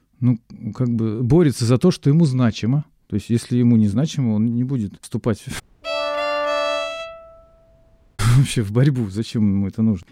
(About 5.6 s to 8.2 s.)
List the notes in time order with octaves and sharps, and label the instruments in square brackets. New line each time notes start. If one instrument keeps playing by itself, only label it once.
[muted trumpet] D4 [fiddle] E5
[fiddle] F5
E5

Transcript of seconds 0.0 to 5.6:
ну, как бы борется за то, что ему значимо. То есть, если ему не значимо, он не будет вступать